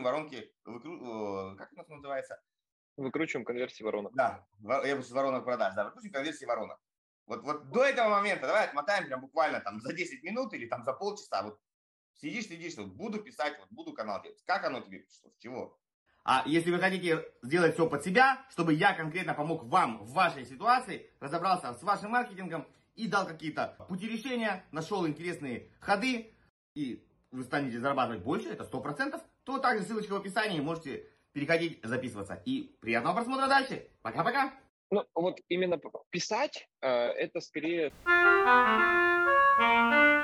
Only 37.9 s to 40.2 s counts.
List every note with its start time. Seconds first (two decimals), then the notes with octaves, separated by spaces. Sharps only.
38.07 F4
38.25 G4
38.45 B3
38.65 A3
38.78 F4
39.27 C#5
39.59 A#3
39.90 D4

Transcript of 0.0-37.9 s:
воронки, выкру, э, как у нас называется, Выкручиваем конверсии воронок. Да, я бы с воронок продаж, да, выкручиваем конверсии воронок. Вот, вот до этого момента, давай отмотаем прям буквально там за 10 минут или там за полчаса, вот сидишь, сидишь, вот буду писать, вот буду канал делать. Как оно тебе пришло, с чего? А если вы хотите сделать все под себя, чтобы я конкретно помог вам в вашей ситуации, разобрался с вашим маркетингом и дал какие-то пути решения, нашел интересные ходы, и вы станете зарабатывать больше, это 100%, то также ссылочка в описании, можете переходить, записываться. И приятного просмотра дальше. Пока-пока. Ну, вот именно писать, э, это скорее